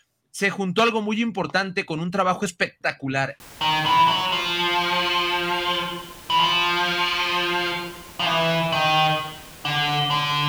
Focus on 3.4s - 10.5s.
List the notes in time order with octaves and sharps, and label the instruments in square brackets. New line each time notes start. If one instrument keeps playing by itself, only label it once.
[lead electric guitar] D#3
E3
F#3
F3
E3
F3
F3
E3
D#3
D3
D3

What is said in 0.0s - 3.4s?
Se juntó algo muy importante con un trabajo espectacular.